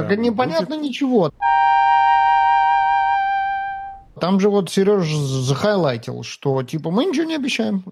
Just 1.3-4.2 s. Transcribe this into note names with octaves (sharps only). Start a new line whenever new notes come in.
G5 A#5